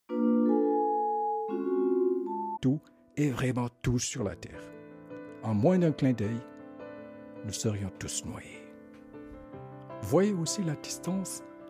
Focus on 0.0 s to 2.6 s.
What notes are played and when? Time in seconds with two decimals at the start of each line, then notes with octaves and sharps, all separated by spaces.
0.09 A#3 D4 F4 B4
0.46 A4 G#5
1.48 G#3 C4 C#4 F4 F#4
2.26 A5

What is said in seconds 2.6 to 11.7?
tout et vraiment tout sur la Terre en moins d'un clin d'œil, nous serions tous noyés. Voyez aussi la distance